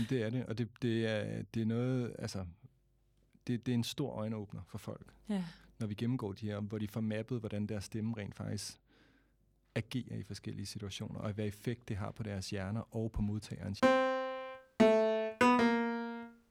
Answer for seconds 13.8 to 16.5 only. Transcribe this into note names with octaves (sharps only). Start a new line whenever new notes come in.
C4
A3
B3
A#3